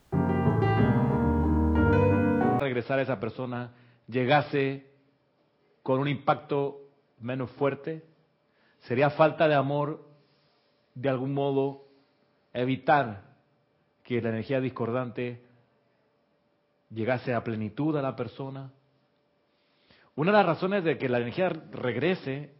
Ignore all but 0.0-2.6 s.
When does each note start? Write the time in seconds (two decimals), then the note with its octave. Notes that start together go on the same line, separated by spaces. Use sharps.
0.12 F#2 C#3 F3 A#3 G4
0.29 G4
0.45 A2 E3 A3
0.62 G4
0.77 C#2 B2 G3 A#3 G#4
1.10 D#2 D3 G3 A#3
1.43 D#2 D#3 G3 A#3
1.75 G2 D3 G3 A#3 A#4
1.93 B4
2.09 F2 D3 G3 A#3
2.41 B2 G#3 F#4